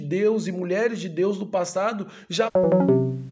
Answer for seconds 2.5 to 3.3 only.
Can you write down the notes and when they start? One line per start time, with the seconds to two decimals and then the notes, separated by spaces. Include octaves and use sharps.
2.55 F#3
2.64 E3
2.72 F#3
2.80 C#4
2.89 C3